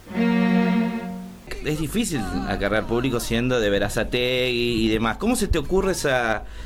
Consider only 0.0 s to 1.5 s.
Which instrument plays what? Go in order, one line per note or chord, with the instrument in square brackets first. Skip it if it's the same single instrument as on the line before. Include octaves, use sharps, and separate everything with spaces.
[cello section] F#3 A#3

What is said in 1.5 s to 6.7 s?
es difícil acarrear público siendo de Verazategui y demás. ¿Cómo se te ocurre esa,